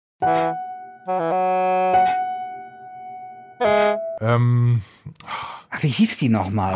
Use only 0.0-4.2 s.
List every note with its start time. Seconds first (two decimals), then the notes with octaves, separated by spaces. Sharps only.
0.22 E3 F#5
1.08 F#3
1.19 E3
1.32 F#3
1.94 F#5
3.61 B3
3.65 G#3 E5